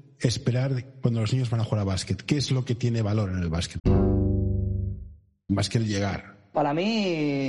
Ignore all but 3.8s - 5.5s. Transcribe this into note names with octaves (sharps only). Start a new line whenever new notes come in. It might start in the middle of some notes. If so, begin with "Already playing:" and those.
G1 D2 G2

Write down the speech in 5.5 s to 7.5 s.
Más que el llegar. Para mí,